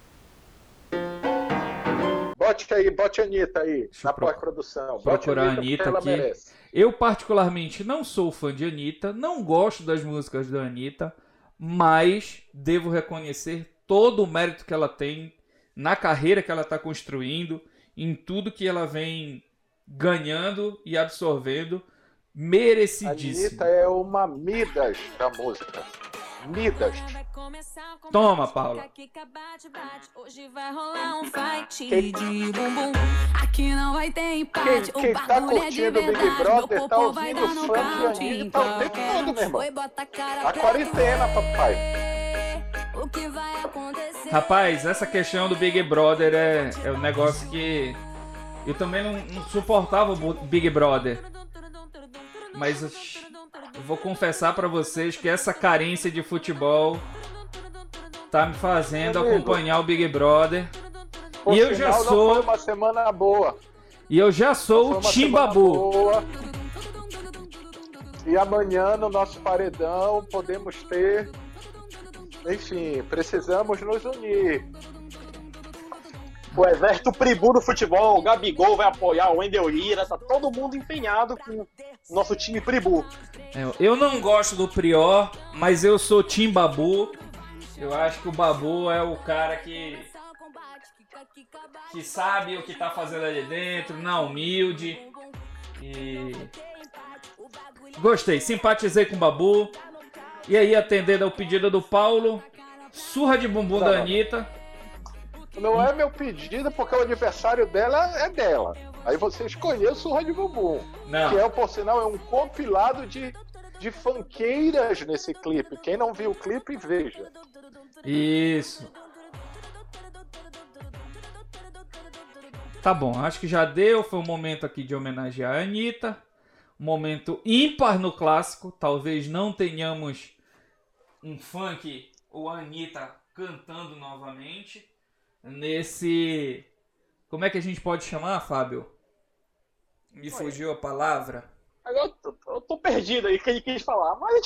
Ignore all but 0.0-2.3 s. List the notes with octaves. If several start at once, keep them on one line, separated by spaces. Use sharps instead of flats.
F3
C#4 B4 C5 F#5 A5
C2 F2 D#3
E2 G2 B2 D#3 E3
F3 F#3 D4 C6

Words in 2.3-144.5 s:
Bote aí, bote a Anitta aí, Deixa na pós-produção. Procurar a Anitta aqui. merece. Eu, particularmente, não sou fã de Anitta, não gosto das músicas da Anitta, mas devo reconhecer todo o mérito que ela tem na carreira que ela está construindo em tudo que ela vem ganhando e absorvendo. Merecidíssimo. Anitta é uma Midas da música. Midas. Toma, Paula. Hoje vai rolar um fight Quem- de bumbum. Aqui não vai ter empate. Quem- quem o tá bagulho é de curtindo o Big verdade. Brother Meu tá vai ouvindo dar no funk count. Anitta, tá o tempo todo, meu irmão. A pra quarentena, papai. O? Rapaz, essa questão do Big Brother é, é um negócio que eu também não, não suportava o Big Brother. Mas eu vou confessar pra vocês que essa carência de futebol tá me fazendo Amigo. acompanhar o Big Brother. E eu já sou- foi uma semana boa. E eu já sou o Timbabu. E amanhã no nosso paredão podemos ter. Enfim, precisamos nos unir. O exército pribu do futebol, o Gabigol vai apoiar o Wendel Lira, tá todo mundo empenhado com o nosso time pribu. É, Eu não gosto do Prior, mas eu sou Timbabu. Eu acho que o Babu é o cara que, que sabe o que tá fazendo ali dentro, não humilde. E gostei, simpatizei com o Babu. E aí, atendendo ao pedido do Paulo, surra de bumbum da Tá. Anitta. Não é meu pedido porque o aniversário dela é dela. Aí você escolheu Surra de Bumbum. Não. Que é, por sinal, é um compilado de, de funkeiras nesse clipe. Quem não viu o clipe, veja. Isso. Tá bom, acho que já deu. Foi um momento aqui de homenagear a Anitta. Um momento ímpar no clássico. Talvez não tenhamos um funk ou a Anitta cantando novamente. Nesse. Como é que a gente pode chamar, Fábio? Me fugiu a palavra. Agora eu tô, eu tô perdido aí o que ele quis falar, mas a gente